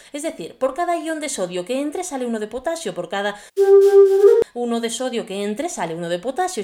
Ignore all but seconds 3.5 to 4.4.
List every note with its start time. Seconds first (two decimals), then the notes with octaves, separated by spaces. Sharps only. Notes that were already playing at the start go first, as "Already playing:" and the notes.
3.57 G4
3.82 G4
4.07 G4
4.20 G#4
4.26 A#4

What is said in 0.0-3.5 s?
Es decir, por cada ion de sodio que entre sale uno de potasio, por cada